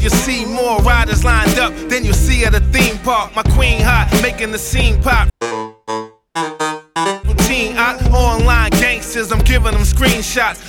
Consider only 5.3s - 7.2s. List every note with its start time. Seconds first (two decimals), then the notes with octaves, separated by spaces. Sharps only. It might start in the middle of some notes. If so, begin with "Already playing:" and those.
5.41 A#2
5.52 A2
5.88 A2
6.36 E3
6.42 D#3
6.60 D#3
6.96 E3
7.05 G3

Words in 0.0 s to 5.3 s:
You see more riders lined up than you see at a theme park. My queen hot, making the scene pop.